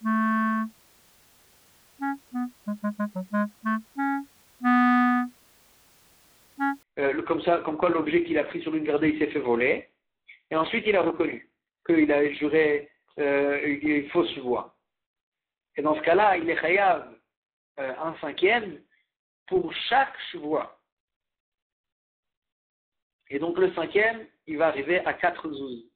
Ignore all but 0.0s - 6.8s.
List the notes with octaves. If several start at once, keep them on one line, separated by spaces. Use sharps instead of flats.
A3
C#4
B3
G#3
G#3
G#3
F#3
G#3
A3
C#4
B3
C#4